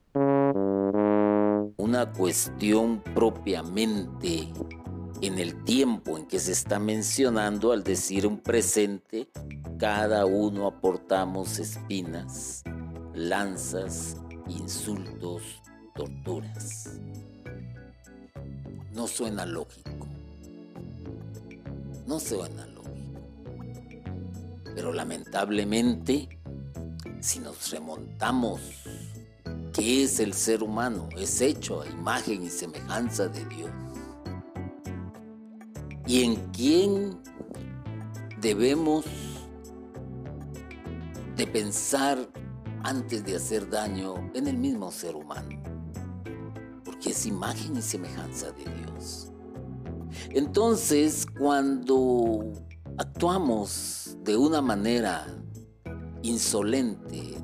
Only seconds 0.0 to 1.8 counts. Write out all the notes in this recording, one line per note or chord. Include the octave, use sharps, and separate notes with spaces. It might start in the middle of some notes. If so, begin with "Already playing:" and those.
C#3
G2
G#2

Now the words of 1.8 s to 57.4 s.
una cuestión propiamente en el tiempo en que se está mencionando, al decir un presente, cada uno aportamos espinas, lanzas, insultos, torturas. No suena lógico. No suena lógico. Pero lamentablemente, si nos remontamos, ¿qué es el ser humano? Es hecho a imagen y semejanza de Dios. ¿Y en quién debemos de pensar antes de hacer daño en el mismo ser humano? Porque es imagen y semejanza de Dios. Entonces, cuando actuamos de una manera insolente,